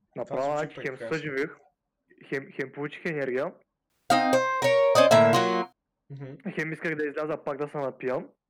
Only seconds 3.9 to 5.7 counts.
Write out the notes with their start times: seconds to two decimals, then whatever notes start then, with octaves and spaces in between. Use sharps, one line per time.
4.10 C4 D#4 F5
4.33 C5
4.62 A#4 C#5
4.95 C#4 C5 D5 D#5
5.11 A2 D3 A#3 E5
5.33 F#3 A#3 F4